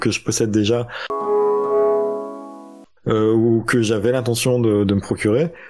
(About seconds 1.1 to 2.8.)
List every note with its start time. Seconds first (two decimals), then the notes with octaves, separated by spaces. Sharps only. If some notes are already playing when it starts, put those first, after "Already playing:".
Already playing: C#4 E4 F#4 G#4 B4
1.20 B2 G#3 B3
1.42 C#4
1.58 C#4
1.63 B2 G#3 B3 E4
1.78 C#4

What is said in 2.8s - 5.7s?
euh, ou que j'avais l'intention de, de me procurer,